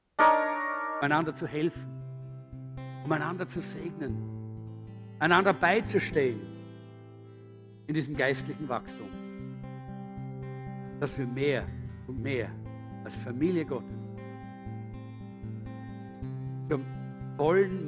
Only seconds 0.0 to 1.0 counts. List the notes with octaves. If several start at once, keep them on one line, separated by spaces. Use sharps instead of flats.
D4 D#4 A#4 C#5